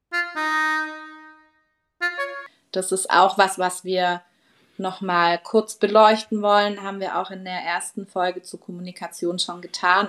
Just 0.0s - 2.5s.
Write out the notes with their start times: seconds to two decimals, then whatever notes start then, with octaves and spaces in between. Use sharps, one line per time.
0.13 F4
0.36 D#4
2.02 F4
2.18 C#5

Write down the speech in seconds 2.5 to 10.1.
das ist auch was, was wir nochmal kurz beleuchten wollen, haben wir auch in der ersten Folge zur Kommunikation schon getan.